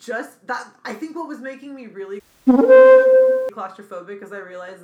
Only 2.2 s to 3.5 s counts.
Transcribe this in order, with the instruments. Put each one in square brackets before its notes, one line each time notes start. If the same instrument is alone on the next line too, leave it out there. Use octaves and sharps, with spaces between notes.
[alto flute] C4
B3
C#4
A#4
C5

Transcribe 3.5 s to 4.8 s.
claustrophobic is I realized